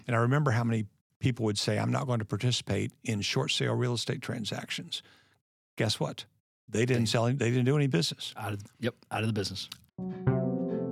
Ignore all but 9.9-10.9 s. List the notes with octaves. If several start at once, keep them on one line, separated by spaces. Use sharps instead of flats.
F#3
F#3
C3 F#3
B3
F3
A3